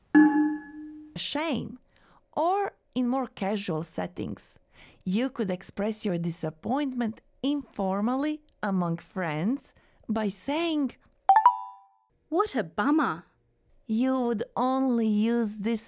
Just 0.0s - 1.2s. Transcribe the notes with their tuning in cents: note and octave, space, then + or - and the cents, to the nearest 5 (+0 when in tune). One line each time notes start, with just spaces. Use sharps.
D#4 -45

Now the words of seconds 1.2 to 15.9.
shame. Or in more casual settings, you could express your disappointment informally among friends by saying, What a bummer! you would only use this